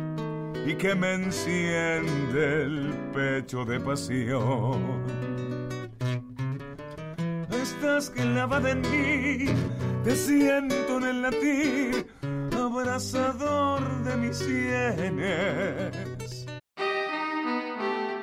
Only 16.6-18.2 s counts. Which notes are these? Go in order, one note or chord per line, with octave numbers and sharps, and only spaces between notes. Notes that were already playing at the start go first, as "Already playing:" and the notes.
G4 D#5
D#4
B3
A3 G4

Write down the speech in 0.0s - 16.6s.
y que me enciende el pecho de pasión. Estás clavada en mí, te siento en el latir, abrazador de mis sienes.